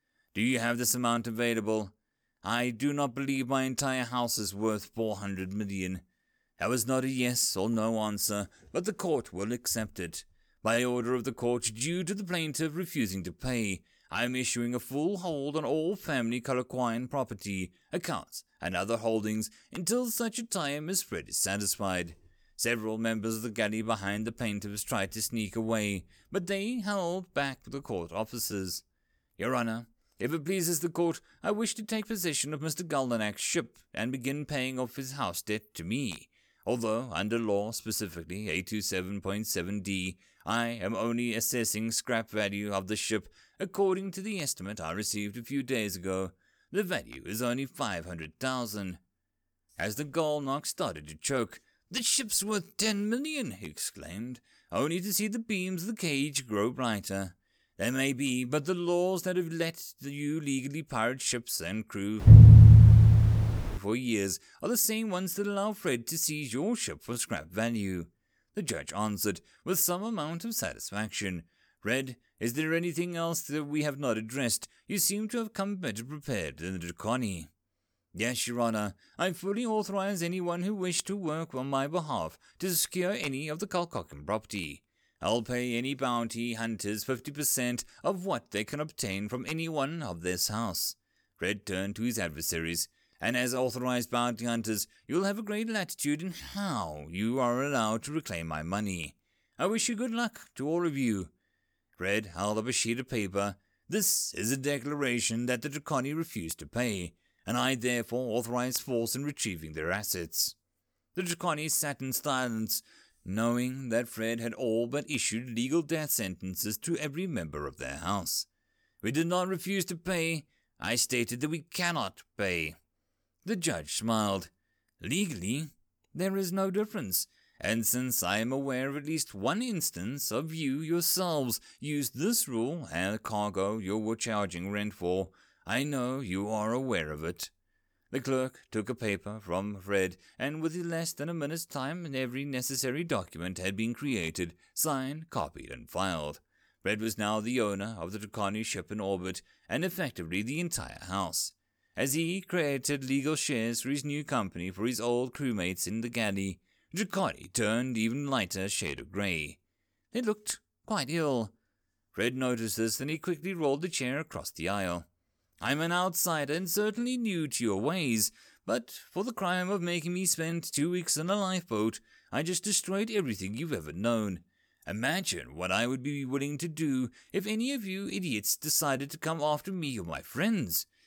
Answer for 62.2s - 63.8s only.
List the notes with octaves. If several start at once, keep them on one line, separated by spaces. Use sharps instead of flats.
A1 D#2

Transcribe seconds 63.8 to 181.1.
for years are the same ones that allow Fred to seize your ship for scrap value. The judge answered with some amount of satisfaction. Fred, is there anything else that we have not addressed? You seem to have come better prepared than the Draconi. Yes, Your Honor, I fully authorize anyone who wished to work on my behalf to secure any of the Kalkoken property. I'll pay any bounty hunters 50% of what they can obtain from anyone of this house. Fred turned to his adversaries, and as authorized bounty hunters, you'll have a great latitude in how you are allowed to reclaim my money. I wish you good luck to all of you. Fred held up a sheet of paper. This is a declaration that the Draconi refused to pay, and I therefore authorize force in retrieving their assets. The Draconi sat in silence, knowing that Fred had all but issued legal death sentences to every member of their house. We did not refuse to pay. I stated that we cannot pay. The judge smiled. Legally, there is no difference, and since I am aware of at least one instance of you yourselves used this rule and the cargo you were charging rent for, I know you are aware of it. The clerk took a paper from Fred, and within less than a minute's time every necessary document had been created, signed, copied, and filed. Fred was now the owner of the Draconi ship in orbit, and effectively the entire house. As he created legal shares for his new company for his old crewmates in the galley, Draconi turned even lighter shade of grey. They looked quite ill. Fred noticed this, and he quickly rolled the chair across the aisle. I'm an outsider and certainly new to your ways, But for the crime of making me spend two weeks on a lifeboat, I just destroyed everything you've ever known. Imagine what I would be willing to do if any of you idiots decided to come after me or my friends.